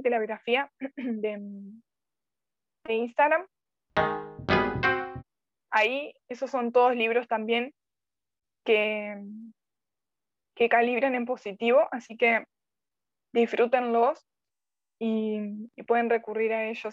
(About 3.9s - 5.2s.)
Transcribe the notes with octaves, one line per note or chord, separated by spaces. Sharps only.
D#3 G#3
G#1 G3 B3 G#4 B4
C4 F#4 C5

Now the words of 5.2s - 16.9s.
Ahí esos son todos libros también que, que calibren en positivo, así que disfrútenlos y, pueden recurrir a ellos